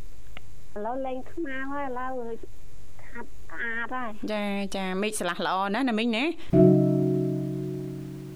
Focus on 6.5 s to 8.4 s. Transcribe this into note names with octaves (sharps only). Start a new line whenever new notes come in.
C#3 F#3 D#4 F#4 E5